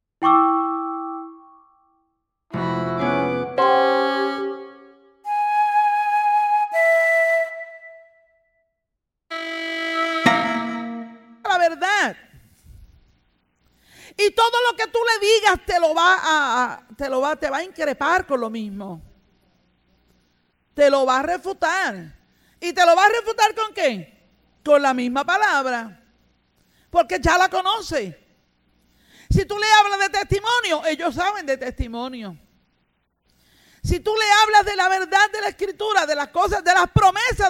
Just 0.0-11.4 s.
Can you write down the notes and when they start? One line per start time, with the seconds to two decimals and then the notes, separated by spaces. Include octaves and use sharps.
0.22 E4 G5 C#6 D6 E6
2.53 F1 E4 F#4 B5
2.99 B3 C#4 G#4 F#5 D6
3.58 C#4 G4 C5 F#5 G5
5.24 G#5
6.73 E5
9.31 E4
10.26 A#3 A#5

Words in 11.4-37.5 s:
la verdad. Y todo lo que tú le digas te lo va a, te lo va, te va a increpar con lo mismo. Te lo va a refutar. ¿Y te lo va a refutar con qué? Con la misma palabra. Porque ya la conoce. Si tú le hablas de testimonio, ellos saben de testimonio. Si tú le hablas de la verdad de la escritura, de las cosas, de las promesas,